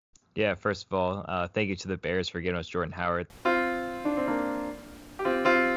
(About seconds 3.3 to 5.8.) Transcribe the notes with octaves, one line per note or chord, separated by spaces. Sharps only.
C4 F4
D4
C4
A#3 D4
G4
C4 F4
C4 F4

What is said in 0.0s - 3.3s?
Yeah, first of all, uh, thank you to the Bears for getting us Jordan Howard.